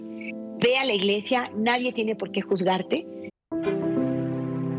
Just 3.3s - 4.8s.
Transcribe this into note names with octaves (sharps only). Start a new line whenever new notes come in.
C3 E3 E4
G3
E4
C4